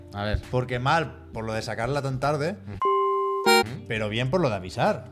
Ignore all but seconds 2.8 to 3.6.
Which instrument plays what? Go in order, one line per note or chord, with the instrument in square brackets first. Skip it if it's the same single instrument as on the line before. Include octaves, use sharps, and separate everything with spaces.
[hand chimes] G4 C6
[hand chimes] A3 F#4 G5 [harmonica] A#4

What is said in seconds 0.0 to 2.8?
a ver. Porque mal por lo de sacarla tan tarde,